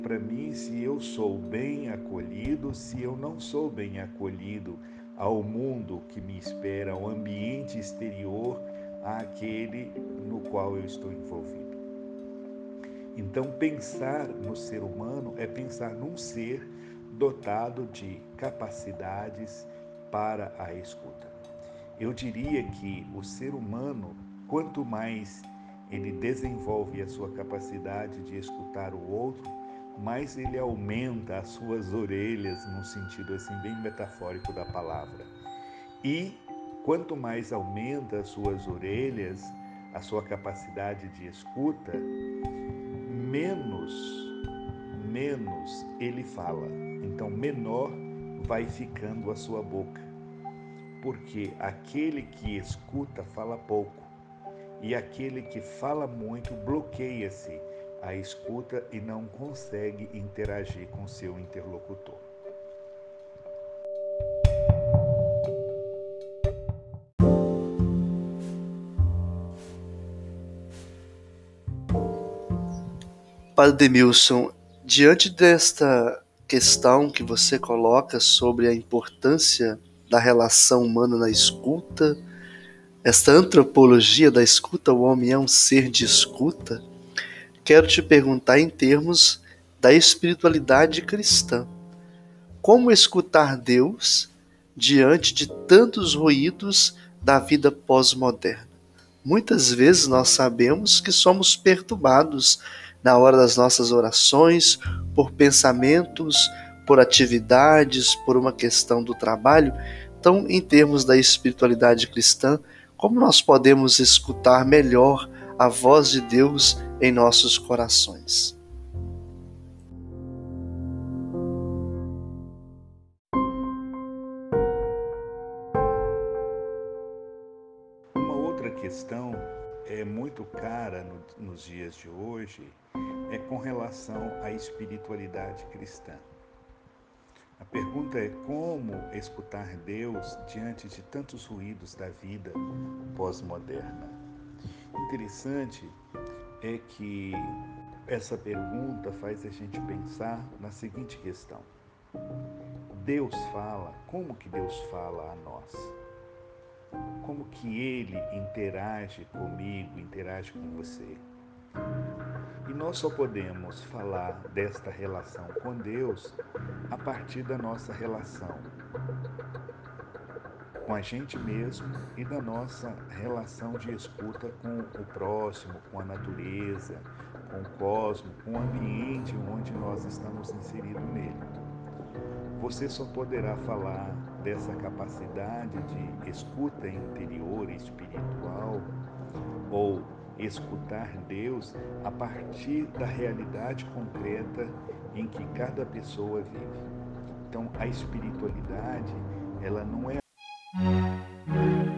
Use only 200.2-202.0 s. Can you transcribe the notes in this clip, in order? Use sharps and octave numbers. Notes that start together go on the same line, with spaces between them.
G#5
F#2 F#3 A#5
D#2 D#3 F#3 G#5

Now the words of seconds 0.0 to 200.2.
para mim se eu sou bem acolhido, se eu não sou bem acolhido ao mundo que me espera, ao ambiente exterior àquele no qual eu estou envolvido. Então, pensar no ser humano é pensar num ser dotado de capacidades para a escuta. Eu diria que o ser humano, quanto mais ele desenvolve a sua capacidade de escutar o outro, mais ele aumenta as suas orelhas, num sentido assim bem metafórico da palavra. E quanto mais aumenta as suas orelhas, a sua capacidade de escuta, menos, menos ele fala. Então, menor vai ficando a sua boca. Porque aquele que escuta fala pouco e aquele que fala muito bloqueia-se a escuta e não consegue interagir com seu interlocutor. Padre Demilson, diante desta questão que você coloca sobre a importância da relação humana na escuta, esta antropologia da escuta, o homem é um ser de escuta, quero te perguntar em termos da espiritualidade cristã. Como escutar Deus diante de tantos ruídos da vida pós-moderna? Muitas vezes nós sabemos que somos perturbados na hora das nossas orações por pensamentos, por atividades, por uma questão do trabalho. Então, em termos da espiritualidade cristã, como nós podemos escutar melhor a voz de Deus em nossos corações? Uma outra questão é muito cara no, nos dias de hoje é com relação à espiritualidade cristã. A pergunta é como escutar Deus diante de tantos ruídos da vida pós-moderna. Interessante é que essa pergunta faz a gente pensar na seguinte questão: Deus fala, como que Deus fala a nós? Como que ele interage comigo, interage com você? Nós só podemos falar desta relação com Deus a partir da nossa relação com a gente mesmo e da nossa relação de escuta com o próximo, com a natureza, com o cosmos, com o ambiente onde nós estamos inseridos nele. Você só poderá falar dessa capacidade de escuta interior espiritual ou escutar Deus a partir da realidade concreta em que cada pessoa vive. Então, a espiritualidade, ela não é